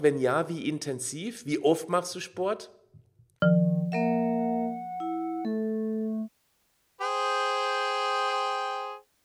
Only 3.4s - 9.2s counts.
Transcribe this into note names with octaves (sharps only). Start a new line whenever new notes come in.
D#3 F3
A#3 A#4 E5 F#5
E4
A3 A4
G#4 C5 G5